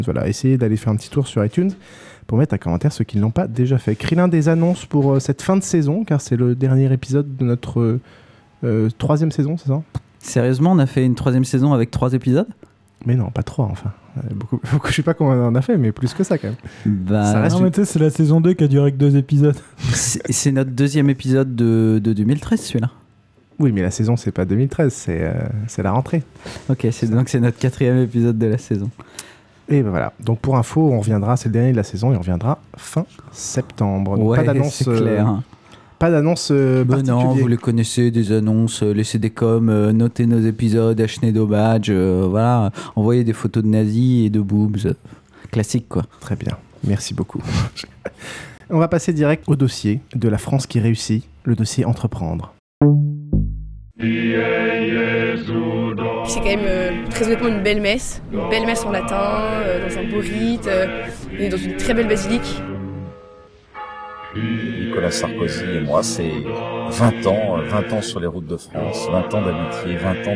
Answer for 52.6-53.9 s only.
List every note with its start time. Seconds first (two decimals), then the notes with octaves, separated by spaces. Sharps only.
52.82 D3
53.33 G#1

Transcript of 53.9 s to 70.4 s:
C'est quand même euh, très honnêtement une belle messe, une belle messe en latin, euh, dans un beau rite, euh, et dans une très belle basilique. Nicolas Sarkozy et moi, c'est 20 ans, euh, 20 ans sur les routes de France, 20 ans d'amitié, 20 ans